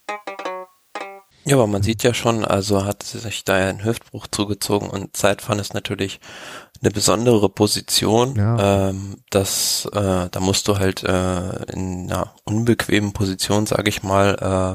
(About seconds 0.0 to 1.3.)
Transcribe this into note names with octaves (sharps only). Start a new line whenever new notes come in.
G#3
G3
G3
F#3
G#3
G3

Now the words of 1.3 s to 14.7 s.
Ja, aber man sieht ja schon, also hat sich da ein Hüftbruch zugezogen und Zeitfahren ist natürlich eine besondere Position. Ja. Ähm, das, äh, da musst du halt äh, in einer unbequemen Position, sage ich mal,